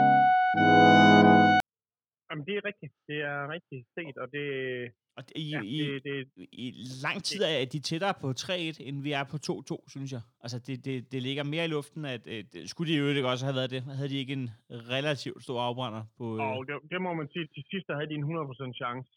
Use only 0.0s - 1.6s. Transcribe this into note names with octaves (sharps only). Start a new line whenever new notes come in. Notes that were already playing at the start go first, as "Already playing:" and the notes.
Already playing: C#3 G#3 B3 F#5
G#2 E3 G#3 B3 F#5
F#5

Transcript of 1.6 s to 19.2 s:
Jamen, det er rigtigt. Det er rigtigt set, og det, Og i, ja, i, det, det, i lang tid er de tættere på 3-1, end vi er på 2-2, synes jeg. Altså, det, det, det ligger mere i luften, at øh, det, skulle de jo ikke også have været det. Havde de ikke en relativt stor afbrænder på... Øh, og det, det må man sige, til sidst havde de en 100% chance.